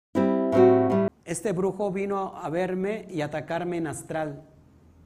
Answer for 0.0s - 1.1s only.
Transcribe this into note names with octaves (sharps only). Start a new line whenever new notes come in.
G3 C4 E4
A2 G3 C4 F#4
A2 G3